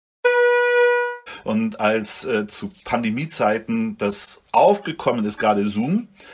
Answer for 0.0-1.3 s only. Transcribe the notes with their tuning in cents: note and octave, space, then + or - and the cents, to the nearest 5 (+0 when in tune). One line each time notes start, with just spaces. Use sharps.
B4 -30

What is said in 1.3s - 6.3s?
und als äh, zu Pandemiezeiten das aufgekommen ist, gerade Zoom,